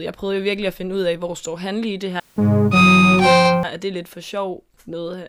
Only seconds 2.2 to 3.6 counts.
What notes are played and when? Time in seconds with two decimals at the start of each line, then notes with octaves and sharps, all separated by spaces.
2.38 G#2 C3 G#3
2.73 G1 E3 F#3 D#6
3.21 F3 C5 G5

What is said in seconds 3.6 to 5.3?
Er det lidt for sjov noget?